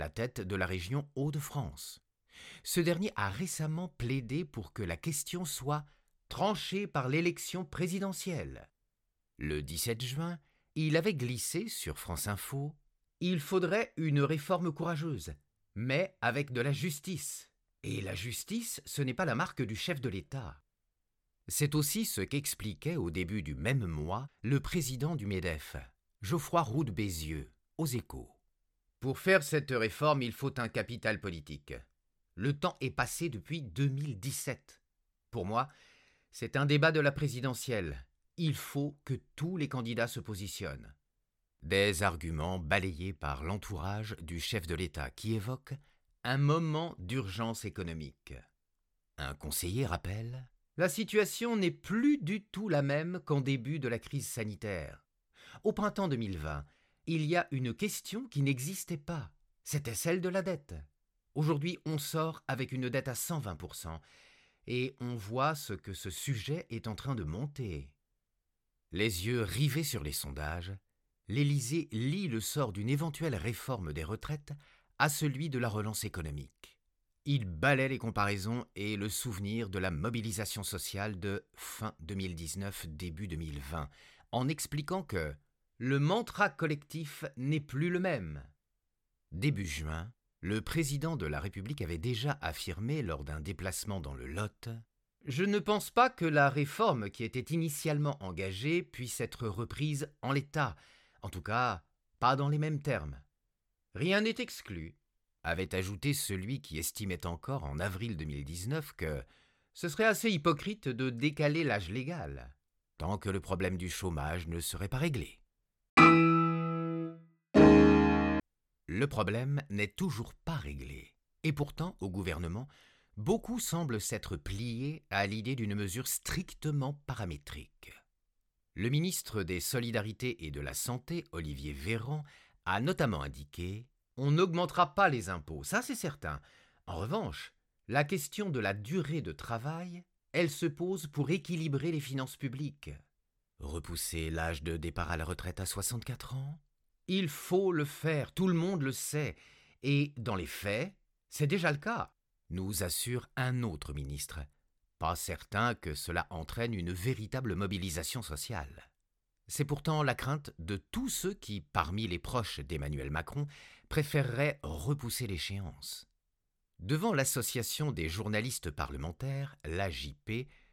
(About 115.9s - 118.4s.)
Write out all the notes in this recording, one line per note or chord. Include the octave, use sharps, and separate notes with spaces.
E3 D#6 E6 B6 D7
D#2 G#3 C#4